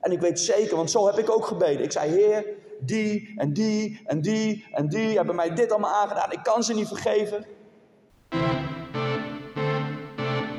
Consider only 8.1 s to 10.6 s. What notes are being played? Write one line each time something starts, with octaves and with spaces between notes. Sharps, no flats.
D2 C3 E3 C4 E4
C3 A3 D4
D3 A3 C4
C3 A3 D4